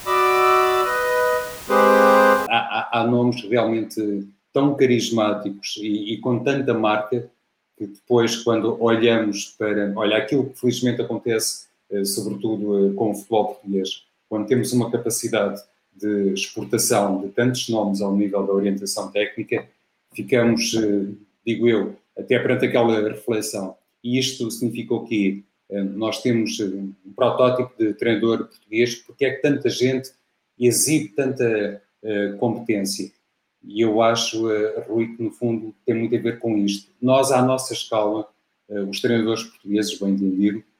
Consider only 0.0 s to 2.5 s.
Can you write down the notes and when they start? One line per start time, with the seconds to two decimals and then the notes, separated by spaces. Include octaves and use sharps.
0.06 F#4 D5 D#5 B5 D6 E6
0.85 B4 D#5
1.69 G#3 C4 G4 G#4 B4 C5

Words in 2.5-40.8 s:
Há, há, há nomes realmente tão carismáticos e, e, com tanta marca que depois, quando olhamos para. Olha, aquilo que felizmente acontece, eh, sobretudo eh, com o futebol português, quando temos uma capacidade de exportação de tantos nomes ao nível da orientação técnica, ficamos, eh, digo eu, até perante aquela reflexão. E isto significou que eh, nós temos eh, um protótipo de treinador português, porque é que tanta gente exibe tanta competência. E eu acho, Rui, que no fundo tem muito a ver com isto. Nós, à nossa escala, os treinadores portugueses, bem entendido,